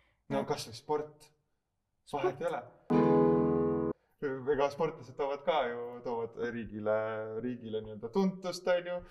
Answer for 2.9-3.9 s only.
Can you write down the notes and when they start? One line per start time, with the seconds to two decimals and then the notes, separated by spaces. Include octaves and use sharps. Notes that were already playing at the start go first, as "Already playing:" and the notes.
Already playing: E2 D3 G#3 B3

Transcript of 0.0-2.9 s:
no kasvõi sport, vahet ei ole